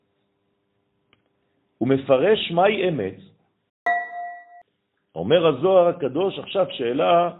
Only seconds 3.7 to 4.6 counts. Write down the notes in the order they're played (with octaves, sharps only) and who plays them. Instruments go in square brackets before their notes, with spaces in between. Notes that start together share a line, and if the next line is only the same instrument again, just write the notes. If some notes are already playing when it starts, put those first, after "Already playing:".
[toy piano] F5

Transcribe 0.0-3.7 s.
הוא מפרש מהי אמת.